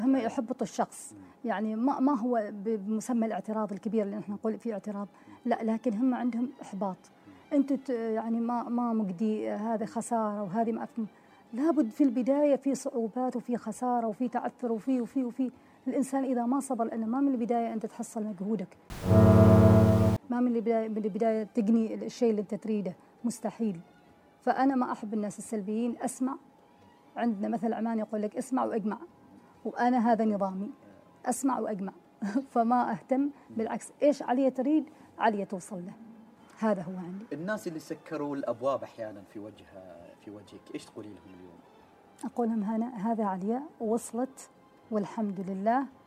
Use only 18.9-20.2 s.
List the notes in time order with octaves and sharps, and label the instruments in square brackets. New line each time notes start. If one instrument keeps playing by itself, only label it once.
[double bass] F#2 A2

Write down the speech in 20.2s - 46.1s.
ما من البدايه من البداية تجني الشيء اللي أنت تريده. مستحيل. فأنا ما أحب الناس السلبيين. أسمع. عندنا مثل عماني يقول لك اسمع وأجمع. وأنا هذا نظامي. أسمع وأجمع. فما أهتم. بالعكس. إيش عليا تريد؟ عليا توصل له. هذا هو عندي. الناس اللي سكروا الأبواب أحيانا في وجه في وجهك إيش تقولي لهم اليوم؟ أقول لهم هنا هذا عليا وصلت والحمد لله